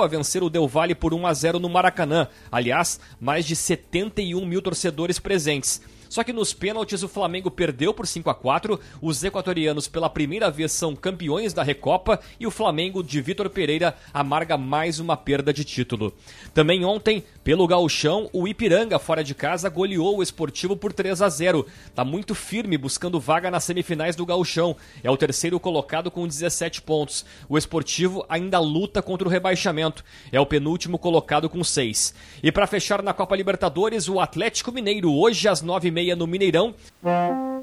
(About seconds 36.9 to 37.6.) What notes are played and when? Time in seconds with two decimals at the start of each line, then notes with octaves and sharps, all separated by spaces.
37.05 F3
37.29 C4